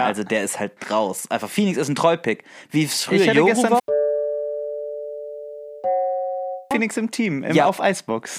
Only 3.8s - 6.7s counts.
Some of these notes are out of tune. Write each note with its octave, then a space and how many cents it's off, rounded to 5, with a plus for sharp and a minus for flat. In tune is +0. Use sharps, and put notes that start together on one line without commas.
A4 +0 D5 +0
C#5 -40 F#5 +0